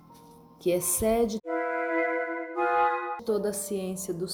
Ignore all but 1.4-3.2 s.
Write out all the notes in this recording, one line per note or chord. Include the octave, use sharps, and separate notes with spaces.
E4 B4 F5
F4 B4 G#5 D#6